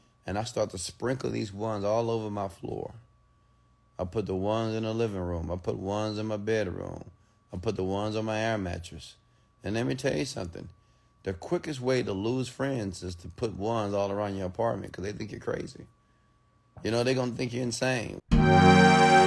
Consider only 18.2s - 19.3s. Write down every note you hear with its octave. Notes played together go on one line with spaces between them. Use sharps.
F#2 D#3 A#3 G5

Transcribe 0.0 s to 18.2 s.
and I started to sprinkle these ones all over my floor. I put the ones in the living room. I put ones in my bedroom. I put the ones on my air mattress. And let me tell you something. The quickest way to lose friends is to put ones all around your apartment because they think you're crazy. You know, they're going to think you're insane.